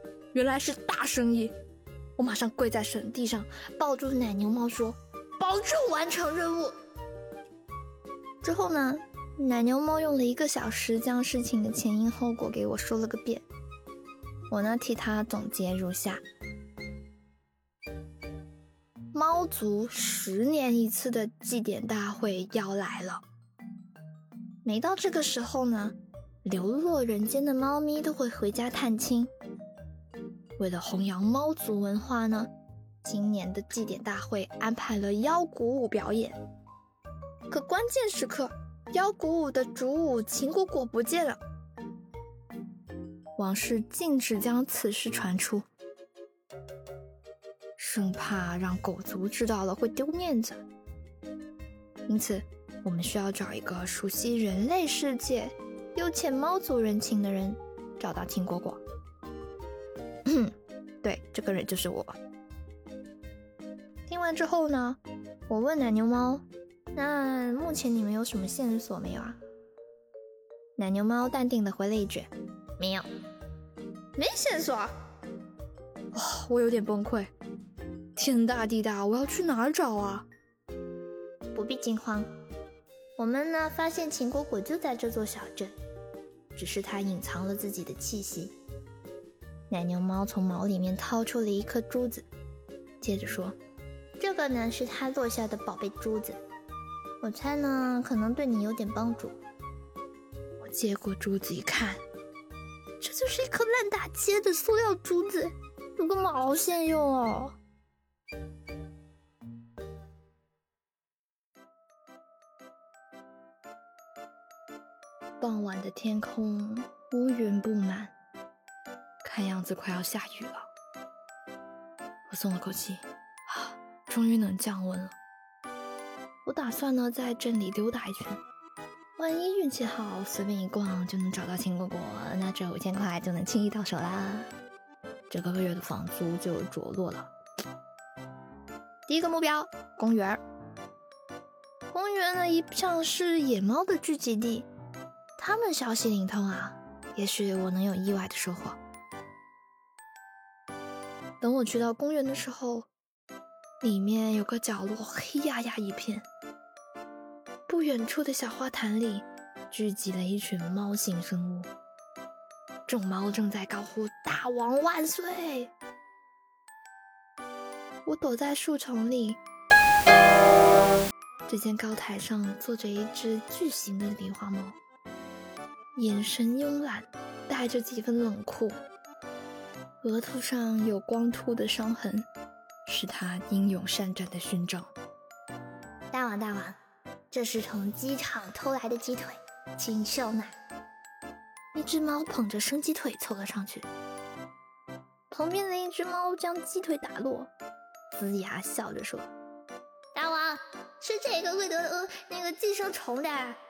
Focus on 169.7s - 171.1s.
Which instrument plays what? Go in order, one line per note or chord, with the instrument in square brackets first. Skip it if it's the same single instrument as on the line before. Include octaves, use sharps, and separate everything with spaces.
[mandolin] G#5
[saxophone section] E3 G3 [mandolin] F4 D#5 G#5